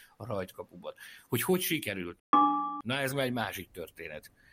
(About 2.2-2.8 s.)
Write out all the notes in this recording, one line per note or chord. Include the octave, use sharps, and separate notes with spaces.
D4 D6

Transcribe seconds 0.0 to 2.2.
a rajtkapuban. Hogy hogy sikerült?